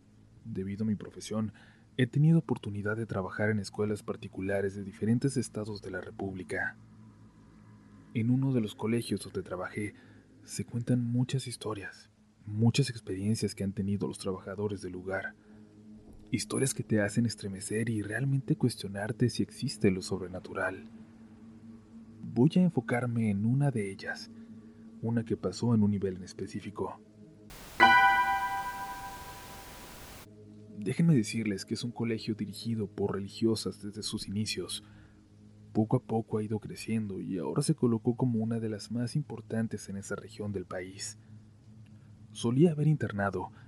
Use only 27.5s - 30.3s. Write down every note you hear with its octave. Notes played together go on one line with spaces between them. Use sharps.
G5 B5 F#6 B6